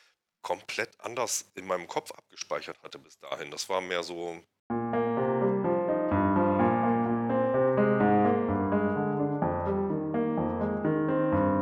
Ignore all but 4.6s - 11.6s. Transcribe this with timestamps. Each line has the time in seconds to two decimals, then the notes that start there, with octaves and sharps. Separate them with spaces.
4.70 A#2
4.93 A#3
5.17 C3
5.41 G3
5.64 F3
5.88 D#4
6.11 G2
6.36 F3
6.59 A#2
6.83 A#3
7.06 A#2
7.29 C4
7.54 C3
7.77 G#3
8.00 G#2
8.25 A#3
8.48 G2
8.72 G#3
8.96 D3
9.19 D4
9.42 F2
9.66 G3
9.90 D#3
10.14 A#3
10.38 F2
10.61 G#3
10.85 D#3
11.08 C4
11.32 G2